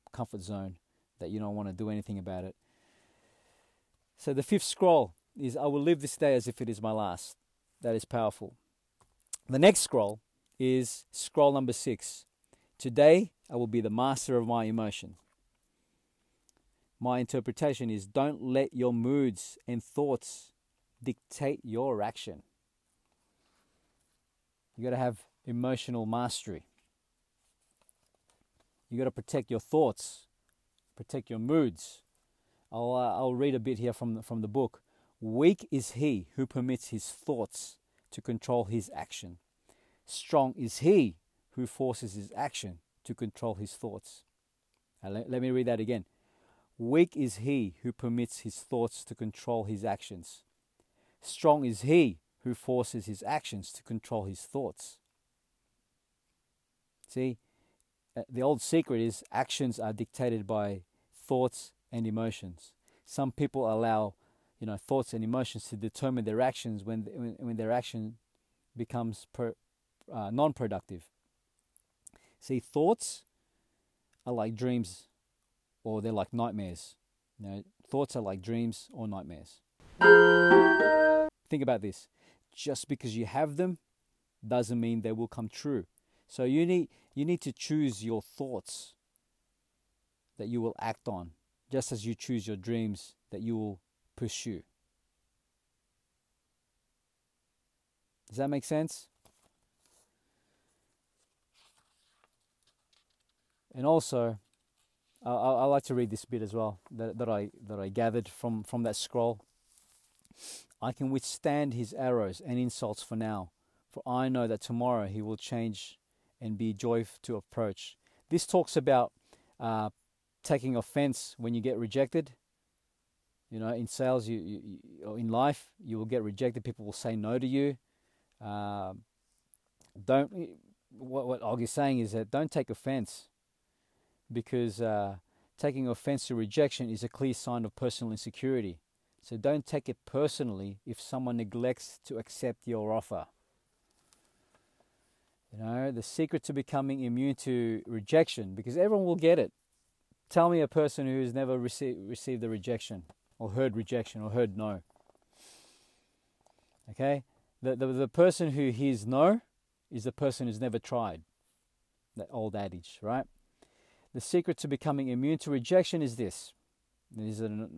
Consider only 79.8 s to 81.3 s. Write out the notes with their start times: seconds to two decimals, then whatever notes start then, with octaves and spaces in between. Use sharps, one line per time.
80.01 F3 G#4 A#5 B5 F6 G6
80.50 E4 F#4 G4 A#5
80.80 D#4 A#4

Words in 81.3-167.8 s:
Think about this: just because you have them, doesn't mean they will come true. So you need you need to choose your thoughts that you will act on, just as you choose your dreams that you will pursue. Does that make sense? And also, I, I, like to read this bit as well that, that I that I gathered from from that scroll. I can withstand his arrows and insults for now, for I know that tomorrow he will change and be joyful to approach. This talks about uh, taking offense when you get rejected. You know, in sales, you, you, in life, you will get rejected. People will say no to you. Uh, don't. What what Og is saying is that don't take offense, because uh, taking offense to rejection is a clear sign of personal insecurity. So don't take it personally if someone neglects to accept your offer. You know, the secret to becoming immune to rejection, because everyone will get it. Tell me a person who has never received received a rejection or heard rejection or heard no. Okay? The, the, the person who hears no is the person who's never tried. That old adage, right? The secret to becoming immune to rejection is this. This is an,